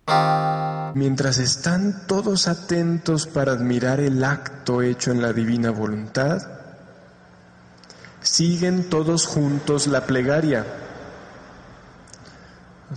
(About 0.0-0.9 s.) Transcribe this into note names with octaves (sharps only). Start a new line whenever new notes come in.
D#3 C4 D#4 F4 G4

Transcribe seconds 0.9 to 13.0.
mientras están todos atentos para admirar el acto hecho en la divina voluntad, siguen todos juntos la plegaria. O